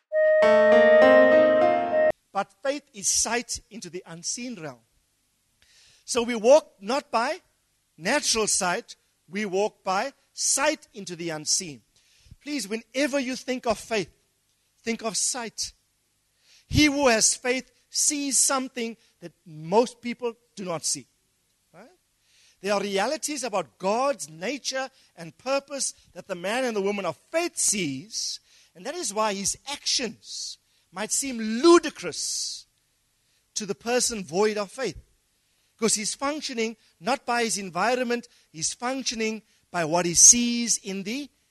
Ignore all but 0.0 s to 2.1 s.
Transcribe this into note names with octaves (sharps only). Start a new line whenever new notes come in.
D#5
A3
A#3
C4
D#4
F4
D#5